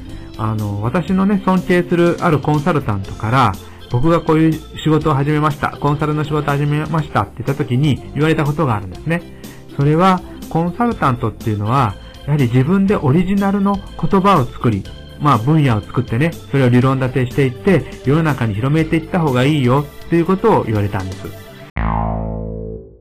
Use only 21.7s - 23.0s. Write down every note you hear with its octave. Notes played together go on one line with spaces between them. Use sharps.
A1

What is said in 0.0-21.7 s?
あの、私のね、尊敬するあるコンサルタントから、僕がこういう仕事を始めました。コンサルの仕事を始めましたって言った時に言われたことがあるんですね。それは、コンサルタントっていうのは、やはり自分でオリジナルの言葉を作り、まあ分野を作ってね、それを理論立てしていって、世の中に広めていった方がいいよっていうことを言われたんです。